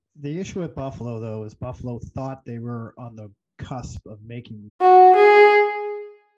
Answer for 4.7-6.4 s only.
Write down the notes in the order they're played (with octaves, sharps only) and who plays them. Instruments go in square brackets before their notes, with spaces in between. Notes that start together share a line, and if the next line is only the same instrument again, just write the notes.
[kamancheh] F#4
G#4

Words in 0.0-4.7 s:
the issue with Buffalo though is Buffalo thought they were on the cusp of making